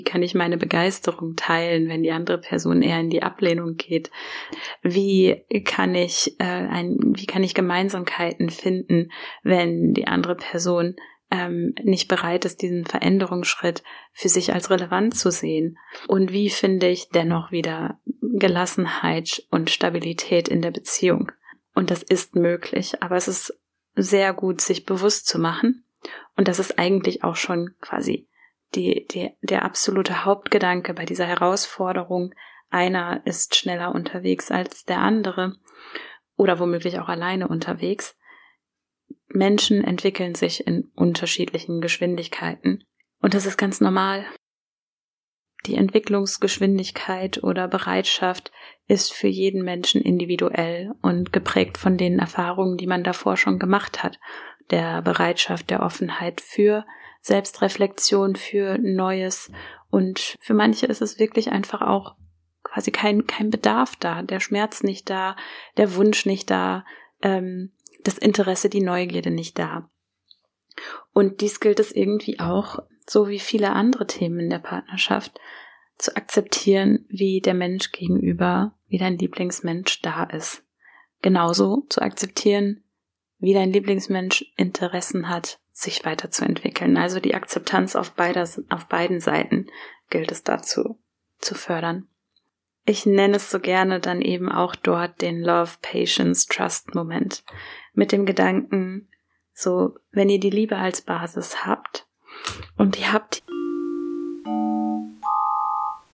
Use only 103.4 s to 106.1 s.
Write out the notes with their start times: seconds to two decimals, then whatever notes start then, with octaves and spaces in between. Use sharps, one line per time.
103.48 D4 F4
104.45 A3 D#4 D5 F#5
105.23 G#5 A5 C6 D6 D#6